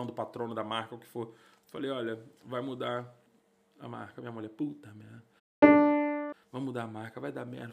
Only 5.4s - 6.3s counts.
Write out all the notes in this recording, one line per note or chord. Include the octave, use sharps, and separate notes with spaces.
D4